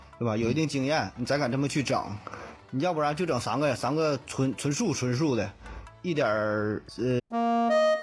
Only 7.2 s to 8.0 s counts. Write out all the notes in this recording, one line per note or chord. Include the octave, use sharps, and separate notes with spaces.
A#3
D#5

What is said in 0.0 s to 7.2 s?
对吧？有一定经验，你才敢这么去整，你要不然就整三个三个纯纯素纯素的。一点儿呃